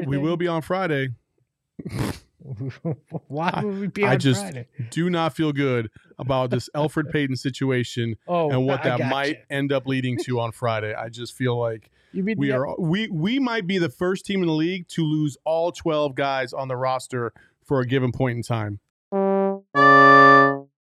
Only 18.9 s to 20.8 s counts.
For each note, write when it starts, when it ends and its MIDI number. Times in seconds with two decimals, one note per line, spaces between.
19.13 19.53 55
19.76 20.58 49
19.76 20.47 74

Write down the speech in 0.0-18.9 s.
We will be on Friday. Why would we be I just Friday? do not feel good about this Elfrid Payton situation Oh, and what that might end up leading to on Friday. I just feel like we are we we might be the first team in the league to lose all 12 guys on the roster for a given point in time.